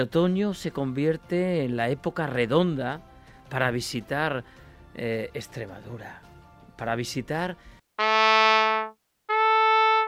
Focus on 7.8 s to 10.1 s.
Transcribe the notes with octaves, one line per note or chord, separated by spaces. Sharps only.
A3
A4